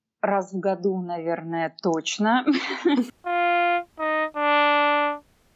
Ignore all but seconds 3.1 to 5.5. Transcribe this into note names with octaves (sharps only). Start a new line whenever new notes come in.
F4
D#4
D4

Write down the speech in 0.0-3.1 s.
Раз в году, наверное, точно.